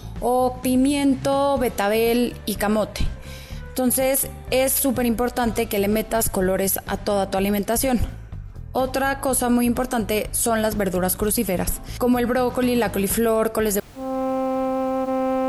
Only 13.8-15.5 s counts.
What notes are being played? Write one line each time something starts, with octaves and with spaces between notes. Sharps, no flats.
C4
C4